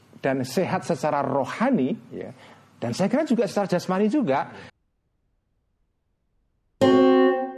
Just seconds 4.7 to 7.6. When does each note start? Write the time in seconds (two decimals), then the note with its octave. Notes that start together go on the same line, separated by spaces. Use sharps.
6.81 C4 F#4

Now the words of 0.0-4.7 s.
dan sehat secara rohani ya dan saya kira juga secara jasmani juga